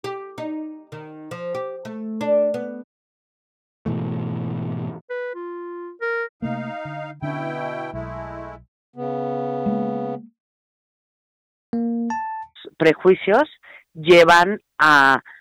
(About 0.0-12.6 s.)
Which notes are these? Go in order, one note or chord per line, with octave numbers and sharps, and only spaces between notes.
G4
D#4
D#3
F3
G4
A3
D4
B3
G#2 B2 E3 A3
B4
F4
A#4
C3 A3 A#3 D#4 F5
D3
B2 D3 C#4 D4 E4 G5
B1 G#3 A3 E4
C#3 B3
G#3 A#3
A#3
A5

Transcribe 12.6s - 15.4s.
prejuicios llevan a,